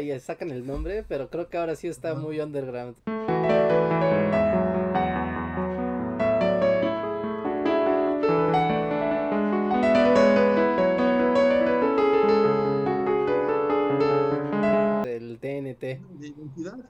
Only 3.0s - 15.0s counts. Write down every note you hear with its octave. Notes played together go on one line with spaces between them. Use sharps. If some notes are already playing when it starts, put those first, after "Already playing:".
A3
E3 F#4
E5
A3 D5
E3 B4
E3
C#5
G#2
E2 E5
F#3
F#3
E2 F#5
E2
E2
F#3
B3
A2
A2 E5
F#3 D5
A2 C#5
A3 E4
G#4
A3
D4 F#4
E4 G#4
D4 F#4
D4
A4
E3
B4
E3
F#5
A3 D5
D4
E5
D4
G#3
F#4
B3 F#5
E5
B3 D5
B4
G#3 C#5
B3 B4
E4 B4
F#3 C#5
B3 C#5
E4 B4
C#5
B3
D5
E4
B4
C#4 A4
C#4 G#4
A4
G#3
A4
C#3 G#4
C#3
C#3 F#4
F#4 G#4
D4 B4
D4 A4
D4 G#4
C#3
A4
C#3
D3
G#3
E5
G#3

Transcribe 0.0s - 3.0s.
y sacan el nombre, pero creo que ahora sí está muy underground